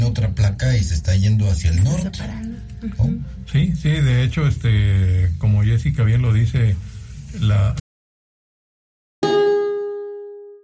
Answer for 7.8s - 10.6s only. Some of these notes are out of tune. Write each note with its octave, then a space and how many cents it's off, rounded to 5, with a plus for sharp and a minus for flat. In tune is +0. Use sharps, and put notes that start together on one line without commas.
G#4 -25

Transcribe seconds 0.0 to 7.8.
en otra placa y se está yendo hacia el norte. Sí, sí, de hecho, este, como Jessica bien lo dice, la,